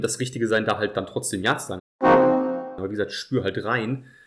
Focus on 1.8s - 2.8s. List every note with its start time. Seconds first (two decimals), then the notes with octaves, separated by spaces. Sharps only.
2.03 C#3 F3 A#3 C4 D#4 F#4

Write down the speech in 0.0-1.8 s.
das Richtige sein, da halt dann trotzdem Ja zu sagen.